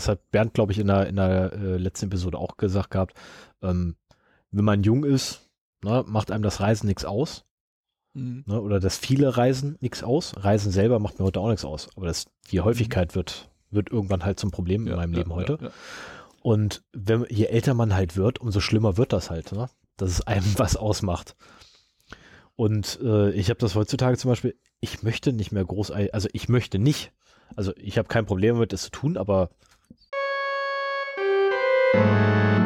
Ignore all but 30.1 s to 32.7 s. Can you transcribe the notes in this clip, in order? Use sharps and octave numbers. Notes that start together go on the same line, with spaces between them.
C#5
G4
B4 C5
G#2 F#3 A3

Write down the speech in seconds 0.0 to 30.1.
das hat Bernd, glaube ich, in der, in der äh, letzten Episode auch gesagt gehabt. Ähm, wenn man jung ist, ne, macht einem das Reisen nichts aus. Mhm. Ne, oder das viele Reisen nichts aus. Reisen selber macht mir heute auch nichts aus. Aber das, die Häufigkeit mhm. wird, wird irgendwann halt zum Problem ja, in meinem ja, Leben heute. Ja, Und wenn, je älter man halt wird, umso schlimmer wird das halt, ne? dass es einem was ausmacht. Und äh, ich habe das heutzutage zum Beispiel, ich möchte nicht mehr groß, also ich möchte nicht, also ich habe kein Problem damit, das zu tun, aber